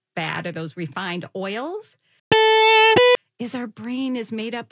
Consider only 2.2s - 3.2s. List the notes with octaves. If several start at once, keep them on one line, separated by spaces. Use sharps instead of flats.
A4
B4